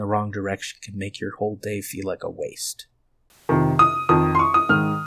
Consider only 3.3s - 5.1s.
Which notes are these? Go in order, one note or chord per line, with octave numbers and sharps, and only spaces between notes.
F2 C3 D#3
D#6
F2 D#3 D#6
C6
C#6
D#6
G#2 D#3 F6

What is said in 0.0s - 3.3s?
the wrong direction can make your whole day feel like a waste.